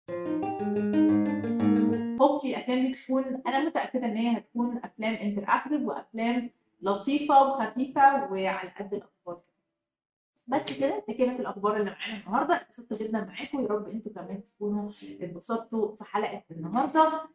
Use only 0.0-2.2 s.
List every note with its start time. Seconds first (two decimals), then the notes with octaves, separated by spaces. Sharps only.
0.08 F3
0.25 D#4
0.42 G4
0.59 G#3
0.76 G#3
0.93 D#4
1.09 G#2
1.25 D4
1.43 A#3
1.60 G#2
1.76 A#3
1.93 A#3